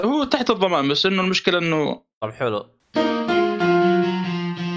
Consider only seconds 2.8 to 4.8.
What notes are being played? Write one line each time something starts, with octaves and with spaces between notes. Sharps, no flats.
A#3 D#4
G#3 F4
F3 F4
F#3
F#3
F3
F3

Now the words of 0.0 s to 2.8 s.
هو تحت الضمان بس إنه المشكلة إنه طب حلو.